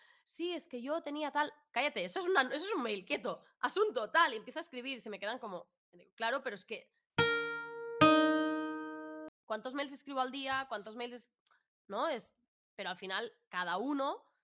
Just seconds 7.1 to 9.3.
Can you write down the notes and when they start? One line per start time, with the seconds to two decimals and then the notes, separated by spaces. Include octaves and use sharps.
7.18 A#4
8.01 D#4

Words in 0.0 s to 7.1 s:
sí, es que yo tenía tal, cállate, eso es, una, eso es un mail, quieto, asunto, tal, y empiezo a escribir y se me quedan como, claro, pero es que,